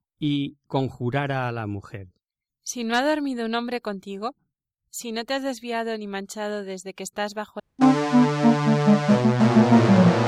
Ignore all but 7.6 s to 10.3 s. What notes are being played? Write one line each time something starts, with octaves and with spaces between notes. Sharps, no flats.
D3 C4
B3
A#3
A3
G#3
B2 G#3
A3
A#2 A3
A3
A2 A#3
G3
F#3
F3